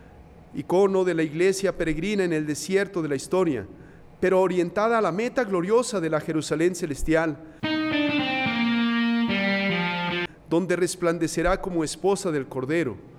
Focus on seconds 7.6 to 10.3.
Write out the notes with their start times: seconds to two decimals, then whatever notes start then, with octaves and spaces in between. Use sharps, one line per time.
7.64 D#4
7.92 D4
8.09 D4
8.19 C4
8.46 A#3
9.29 G3
9.70 F3
10.10 F3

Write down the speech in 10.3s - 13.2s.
donde resplandecerá como esposa del Cordero,